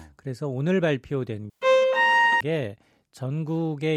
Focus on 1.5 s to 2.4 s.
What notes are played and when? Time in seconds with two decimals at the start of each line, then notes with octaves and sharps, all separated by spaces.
1.63 C5
1.95 A#5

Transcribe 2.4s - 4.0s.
게 전국에